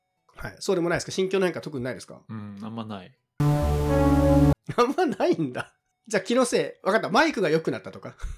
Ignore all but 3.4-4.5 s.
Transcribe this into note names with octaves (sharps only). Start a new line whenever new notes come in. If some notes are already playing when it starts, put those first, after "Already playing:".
Already playing: D3
D2
C#4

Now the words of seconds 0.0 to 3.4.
はい。そうでもないですか？心境の変化特にないですか？うん、あんまない。